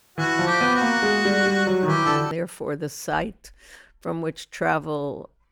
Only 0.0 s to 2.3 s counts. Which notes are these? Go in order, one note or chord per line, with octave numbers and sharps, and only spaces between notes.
E3 F#4
F3
G4
B3
F#4
A#3
G#3
G3
G3
F#3
D#3
E3 G4
D3 A4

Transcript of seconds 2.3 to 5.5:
therefore the site from which travel